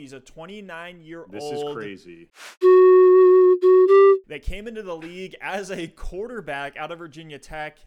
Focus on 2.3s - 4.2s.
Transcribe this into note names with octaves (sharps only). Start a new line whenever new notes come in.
F#4
F#4
G4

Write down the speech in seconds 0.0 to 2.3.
He's a 29 year old. This is crazy.